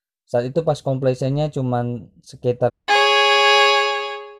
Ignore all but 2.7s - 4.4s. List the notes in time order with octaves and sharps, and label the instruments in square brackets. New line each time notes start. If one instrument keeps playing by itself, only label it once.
[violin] G#4 C#5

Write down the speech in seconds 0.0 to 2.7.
saat itu pas completionnya cuma sekitar